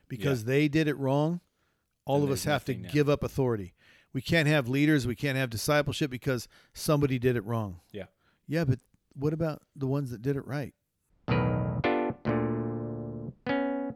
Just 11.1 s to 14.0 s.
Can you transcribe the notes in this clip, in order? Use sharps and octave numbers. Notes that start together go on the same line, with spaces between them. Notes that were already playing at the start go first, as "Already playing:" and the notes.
B1 E2 A2 D#3 A#4 B4
B3 D4 F4 G4 A4
D2 A#2 D3
B3 C#4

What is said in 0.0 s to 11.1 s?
because they did it wrong. All And of us have to now. give up authority. We can't have leaders. We can't have discipleship because somebody did it wrong. Yeah. Yeah, but what about the ones that did it right?